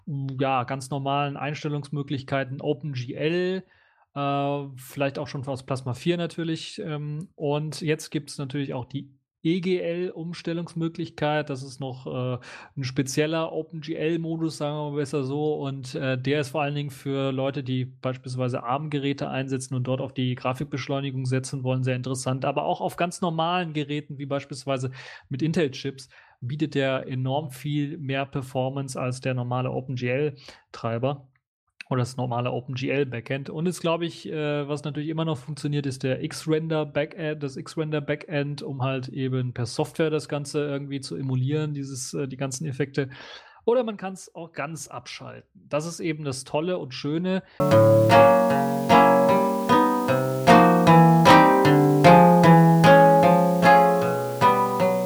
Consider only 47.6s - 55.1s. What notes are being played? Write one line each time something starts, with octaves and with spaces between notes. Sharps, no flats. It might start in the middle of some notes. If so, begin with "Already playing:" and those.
Already playing: D3 F#3 A3
A2
F#3 A#3 C#4 F#4
C#3
F#3 A#3 C#4 E4
G3
B3 D#4
C3
F3 A#3 D#4 F#4
E3
G3 C4 D#4 G4
D3
F3 G#3
E3
G#3 C#4
F3
A3 C#4 F4 G#4
B2
G3 B3
F#3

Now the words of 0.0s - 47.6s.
ja ganz normalen Einstellungsmöglichkeiten OpenGL äh, vielleicht auch schon aus Plasma 4 natürlich. Ähm, und jetzt gibt es natürlich auch die EGL-Umstellungsmöglichkeit. Das ist noch äh, ein spezieller OpenGL-Modus, sagen wir mal besser so. Und äh, der ist vor allen Dingen für Leute, die beispielsweise ARM-Geräte einsetzen und dort auf die Grafikbeschleunigung setzen wollen, sehr interessant. Aber auch auf ganz normalen Geräten, wie beispielsweise mit Intel-Chips, bietet der enorm viel mehr Performance als der normale OpenGL-Treiber oder das normale OpenGL Backend. Und es glaube ich, äh, was natürlich immer noch funktioniert, ist der X-Render Backend, das X-Render Backend, um halt eben per Software das Ganze irgendwie zu emulieren, dieses, äh, die ganzen Effekte. Oder man kann es auch ganz abschalten. Das ist eben das Tolle und Schöne,